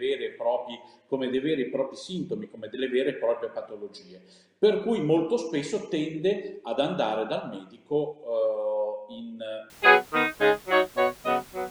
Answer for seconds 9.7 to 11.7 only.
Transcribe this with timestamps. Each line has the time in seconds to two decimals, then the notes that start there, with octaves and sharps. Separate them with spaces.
9.83 F#3 B3 G#4
10.12 D#3 B3 D#4
10.40 C#3 G#3 D#4 G#4
10.68 F#3 D#4 F#4 C#5
10.96 B2 B3 F#4 C#5
11.25 C#3 F#3 B3 F#4 D#5
11.54 F#3 B3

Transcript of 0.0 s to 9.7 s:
propri, come, dei veri e propri sintomi, come delle vere e proprie patologie, per cui molto spesso tende ad andare dal medico eh, in,